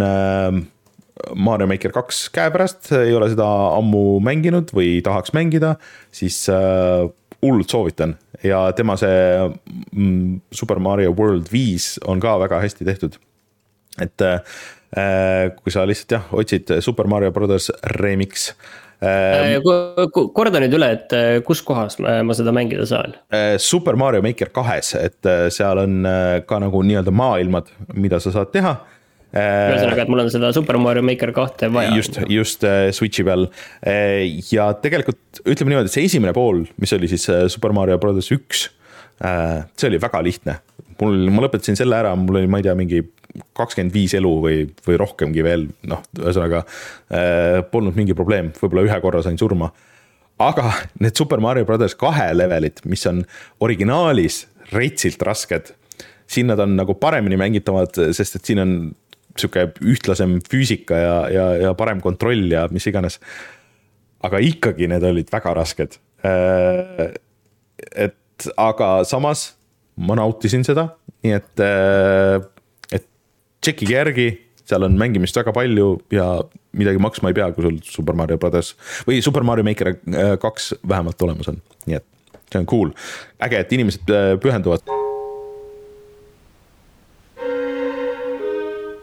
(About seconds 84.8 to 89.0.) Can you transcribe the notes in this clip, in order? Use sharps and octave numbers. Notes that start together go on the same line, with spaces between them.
G#4 C#5 G5 A#5 C6
C#4 B4 C5 A#5
D#4 G#4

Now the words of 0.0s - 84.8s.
äh, Mario Maker kaks käepärast, ei ole seda ammu mänginud või tahaks mängida, siis äh, hullult soovitan ja tema see mm, Super Mario World viis on ka väga hästi tehtud. et äh, kui sa lihtsalt jah, otsid Super Mario Brothers Remix äh,. korda nüüd üle, et äh, kus kohas ma seda mängida saan? Äh, Super Mario Maker kahes, et äh, seal on ka nagu nii-öelda maailmad, mida sa saad teha ühesõnaga, et mul on seda Super Mario Maker kahte vaja. just, just äh, Switch'i peal. Äh, ja tegelikult ütleme niimoodi, et see esimene pool, mis oli siis äh, Super Mario Brothers üks, see oli väga lihtne. mul, ma lõpetasin selle ära, mul oli, ma ei tea, mingi kakskümmend viis elu või, või rohkemgi veel, noh, ühesõnaga polnud mingi probleem, võib-olla ühe korra sain surma aga need Super Mario Brothers kahe levelid, mis on originaalis retsilt rasked, siin nad on nagu paremini mängitavad, sest et siin on sihuke ühtlasem füüsika ja, ja, ja parem kontroll ja mis iganes. aga ikkagi need olid väga rasked. Äh, et aga samas ma nautisin seda, nii et, äh, et tšekkige järgi, seal on mängimist väga palju ja midagi maksma ei pea, kui sul Super Mario Brothers või Super Mario Maker äh, kaks vähemalt olemas on, nii et see on cool. äge, et inimesed pühenduvad